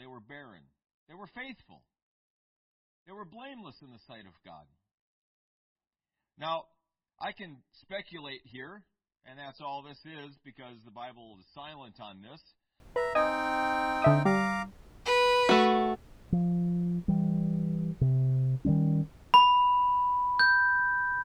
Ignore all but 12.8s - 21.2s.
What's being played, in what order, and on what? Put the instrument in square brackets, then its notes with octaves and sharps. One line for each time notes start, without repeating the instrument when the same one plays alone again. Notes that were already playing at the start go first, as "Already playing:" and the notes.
[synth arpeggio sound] B4 [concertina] E5 A#5
[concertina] C4 D#4 G5 [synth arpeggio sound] D#5 G#5 D#6
[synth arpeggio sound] D3 E5 D#6
[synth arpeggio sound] G3 [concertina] F5 A#5 D6
[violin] B4
[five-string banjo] A3 F#4
[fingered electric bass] F3
E3 G3
C3
D#3 F#3 G3 C#4
[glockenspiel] B5
G6